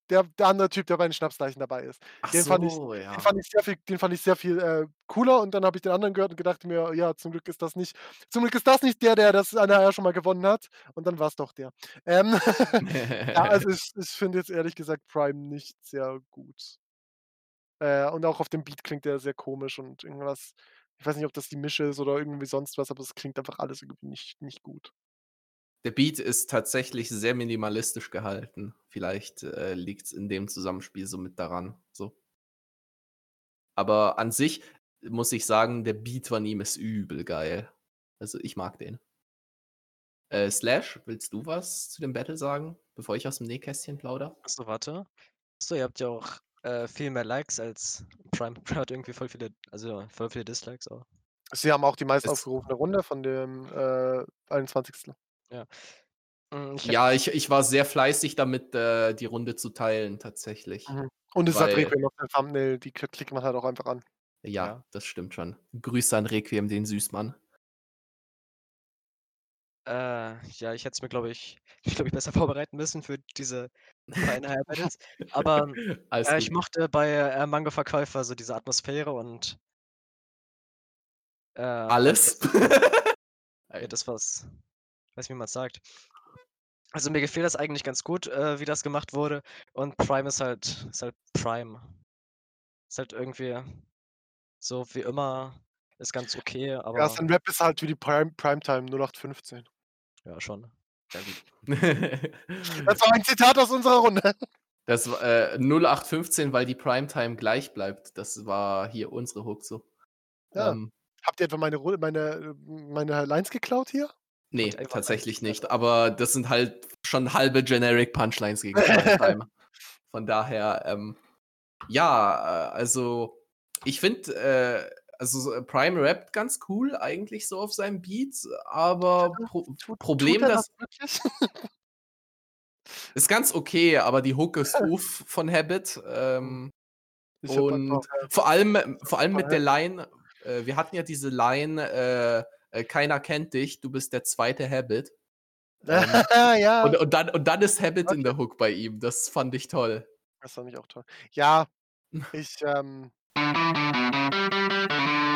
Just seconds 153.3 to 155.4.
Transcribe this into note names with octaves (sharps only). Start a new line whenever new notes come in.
D3
E3
D3
B2
C#3
G3
G3
G3
D3
C#3
D3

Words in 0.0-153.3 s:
Der, der andere Typ, der bei den Schnapsleichen dabei ist. Ach den fand ich- so, ja. Den fand ich sehr viel, den fand ich sehr viel äh, cooler und dann habe ich den anderen gehört und gedacht mir, ja, zum Glück ist das nicht, zum Glück ist das nicht der, der das ja schon mal gewonnen hat. Und dann war es doch der. Ähm, ja, also ich, ich finde jetzt ehrlich gesagt Prime nicht sehr gut. Äh, und auch auf dem Beat klingt der sehr komisch und irgendwas. Ich weiß nicht, ob das die Mische ist oder irgendwie sonst was, aber es klingt einfach alles irgendwie nicht, nicht gut. Der Beat ist tatsächlich sehr minimalistisch gehalten. Vielleicht äh, liegt es in dem Zusammenspiel so mit daran. So. Aber an sich muss ich sagen, der Beat von ihm ist übel geil. Also ich mag den. Äh, Slash, willst du was zu dem Battle sagen, bevor ich aus dem Nähkästchen plauder? Achso, warte. Achso, ihr habt ja auch äh, viel mehr Likes als Prime. Prime hat irgendwie voll viele, also voll viele Dislikes auch. Sie haben auch die meist aufgerufene Runde von dem äh, 21. Mm, Ich hab, Ja, ich, ich war sehr fleißig damit, äh, die Runde zu teilen, tatsächlich. Mhm. Und es hat Requiem auf dem Thumbnail, die kl- klickt man halt auch einfach an. Ja, Ja. das stimmt schon. Grüße an Requiem, den Süßmann. äh, ja, ich hätte es mir, glaube ich, ich glaube ich, besser vorbereiten müssen für diese zweieinhalb Battles. Aber Alles äh, ich mochte bei äh, Mango-Verkäufer so diese Atmosphäre und äh, Alles? Ja, das war's. Ich weiß nicht, wie man es sagt. Also mir gefiel das eigentlich ganz gut, äh, wie das gemacht wurde. Und Prime ist halt, ist halt Prime. Ist halt irgendwie so wie immer, ist ganz okay, aber Ja, sein Rap ist halt wie die Prime Primetime 0815. ja schon. Das war ein Zitat aus unserer Runde. Das war äh, 0815, weil die Primetime gleich bleibt. Das war hier unsere Hook so. Ja. Ähm, Habt ihr etwa meine, meine, meine Lines geklaut hier? Nee, tatsächlich nicht. Aber das sind halt schon halbe Generic Punchlines gegen Primetime. Von daher, ähm, ja, äh, also ich finde, äh, also so, äh, Prime rappt ganz cool eigentlich so auf seinem Beat, aber Pro Problem, Tut dass ist ganz okay, aber die Hook ist Uff von Habit. Ähm, und vor allem, vor allem mit der Line, äh, wir hatten ja diese Line, äh, äh, keiner kennt dich, du bist der zweite Habit. Ähm, ja, und, und, dann, und dann ist Habit in der Hook bei ihm. Das fand ich toll. das fand ich auch toll. Ja, ich, ähm,